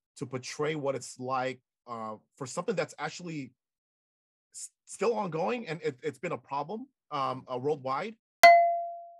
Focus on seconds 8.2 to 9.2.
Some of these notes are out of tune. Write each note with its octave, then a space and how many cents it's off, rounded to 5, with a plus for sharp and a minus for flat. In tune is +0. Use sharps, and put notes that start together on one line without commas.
F5 -30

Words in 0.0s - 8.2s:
to portray what it's like uh, for something that's actually s- still ongoing and it, it's been a problem um, uh, worldwide,